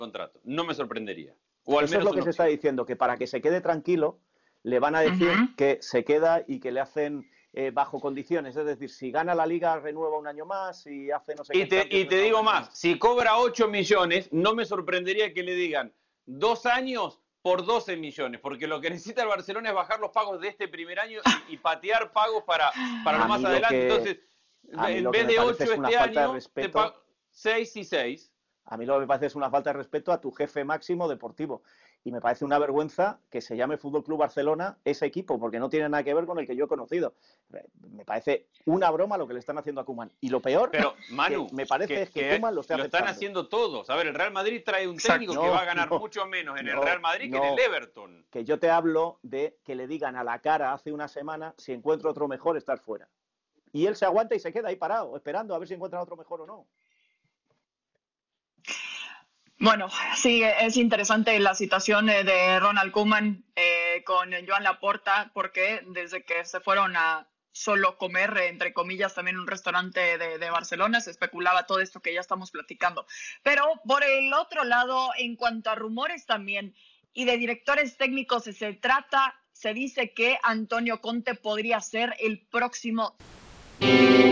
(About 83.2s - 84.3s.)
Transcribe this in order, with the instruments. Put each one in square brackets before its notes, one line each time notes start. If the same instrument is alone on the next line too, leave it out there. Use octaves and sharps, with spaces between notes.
[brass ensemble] G#2 B2 C4 [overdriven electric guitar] G3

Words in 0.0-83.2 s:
contrato. No me sorprendería. O al Eso es lo que se está diciendo, que para que se quede tranquilo le van a decir que se queda y que le hacen eh, bajo condiciones. Es decir, si gana la liga, renueva un año más y hace no sé y qué. Te, y te digo más, si cobra 8 millones, no me sorprendería que le digan dos años por 12 millones, porque lo que necesita el Barcelona es bajar los pagos de este primer año y, patear pagos para, para lo más adelante. Entonces, en vez de 8 este año, te 6 y 6. A mí lo que me parece es una falta de respeto a tu jefe máximo deportivo y me parece una vergüenza que se llame Fútbol Club Barcelona ese equipo, porque no tiene nada que ver con el que yo he conocido. Me parece una broma lo que le están haciendo a Kuman. Y lo peor, Pero, Manu, me parece es que, Kuman lo, lo están haciendo todos. A ver, el Real Madrid trae un técnico que va a ganar mucho menos en el Real Madrid que en el Everton. Que yo te hablo de que le digan a la cara hace una semana, si encuentro otro mejor, estás fuera. Y él se aguanta y se queda ahí parado, esperando a ver si encuentra otro mejor o no. Bueno, sí, es interesante la situación eh, de Ronald Koeman eh, con Joan Laporta, porque desde que se fueron a solo comer, entre comillas, también un restaurante de, de, Barcelona, se especulaba todo esto que ya estamos platicando. Pero por el otro lado, en cuanto a rumores también y de directores técnicos se trata, se dice que Antonio Conte podría ser el próximo